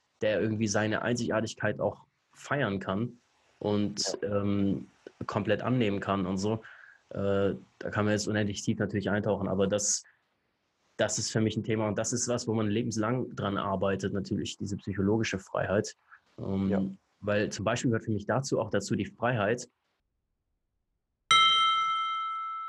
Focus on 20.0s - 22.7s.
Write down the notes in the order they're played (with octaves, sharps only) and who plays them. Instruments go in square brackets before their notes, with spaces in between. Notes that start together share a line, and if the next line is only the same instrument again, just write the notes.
[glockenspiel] E6 C7 G7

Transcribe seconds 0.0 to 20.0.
der irgendwie seine Einzigartigkeit auch feiern kann und ähm, komplett annehmen kann und so. Äh, da kann man jetzt unendlich tief natürlich eintauchen, aber das, das ist für mich ein Thema und das ist was, wo man lebenslang dran arbeitet, natürlich diese psychologische Freiheit. Ähm, ja. Weil zum Beispiel gehört für mich dazu auch dazu die Freiheit,